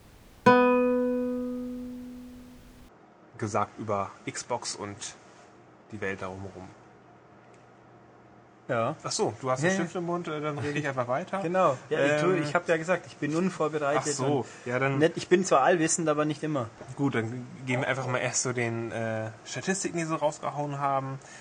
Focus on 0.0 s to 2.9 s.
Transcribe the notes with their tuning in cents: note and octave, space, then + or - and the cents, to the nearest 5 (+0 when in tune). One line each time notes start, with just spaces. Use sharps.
B3 +10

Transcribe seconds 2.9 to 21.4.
gesagt über Xbox und die Welt darum herum. Ja. Ach so, du hast einen ja. Stift im Mund, äh, dann rede ich einfach weiter. Genau. Ja, ich, Ähm, ich habe ja gesagt, ich bin unvorbereitet. Ach so, ja dann Nicht, ich bin zwar allwissend, aber nicht immer. Gut, dann gehen wir einfach mal erst zu den äh, Statistiken, die sie rausgehauen haben.